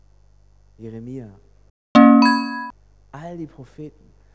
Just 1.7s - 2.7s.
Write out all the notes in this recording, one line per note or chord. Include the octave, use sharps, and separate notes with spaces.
A#3 C#4
B5 G#6